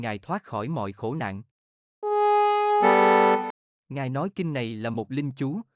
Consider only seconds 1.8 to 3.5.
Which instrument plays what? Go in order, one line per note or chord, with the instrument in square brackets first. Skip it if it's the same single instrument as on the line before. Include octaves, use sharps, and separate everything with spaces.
[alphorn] G#4
[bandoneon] G3 B3 A4